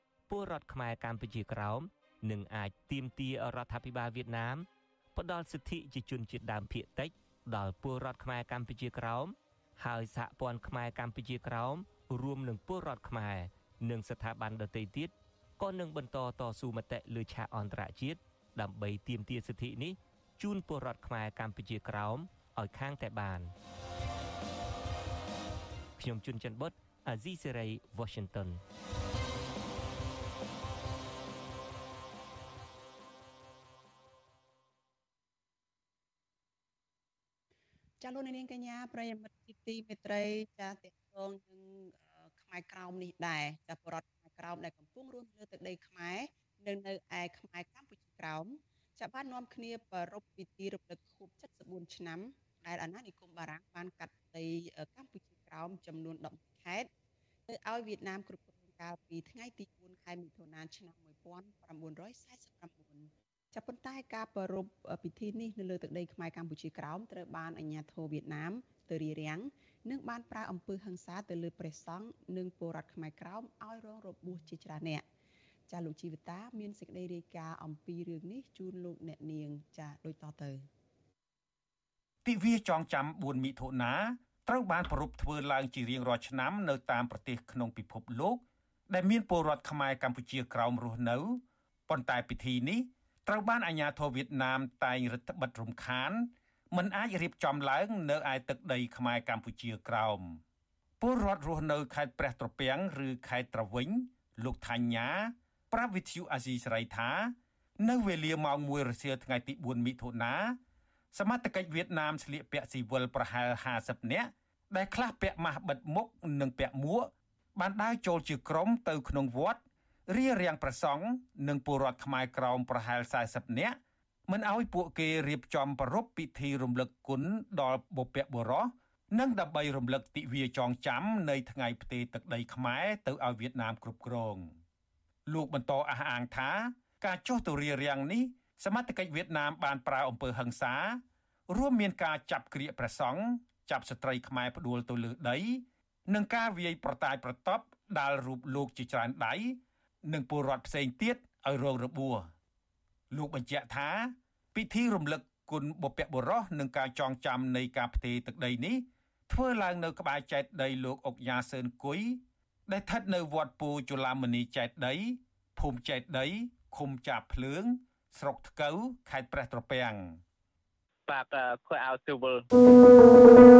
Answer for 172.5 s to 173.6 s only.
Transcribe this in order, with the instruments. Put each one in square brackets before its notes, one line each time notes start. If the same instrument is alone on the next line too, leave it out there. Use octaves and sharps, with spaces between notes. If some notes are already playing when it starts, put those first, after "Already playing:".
[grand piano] B3
B3
B3
A#3
B3
A#3
B3